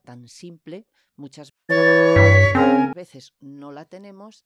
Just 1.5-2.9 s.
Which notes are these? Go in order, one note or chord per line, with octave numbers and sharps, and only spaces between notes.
E3 C#5 A6
G2 B6
C#3 C4 A#4 G#5